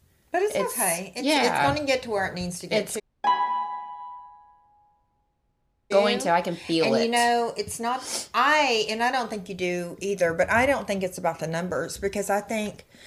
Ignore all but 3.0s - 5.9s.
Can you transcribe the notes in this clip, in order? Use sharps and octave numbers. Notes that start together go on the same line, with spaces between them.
G#5 B5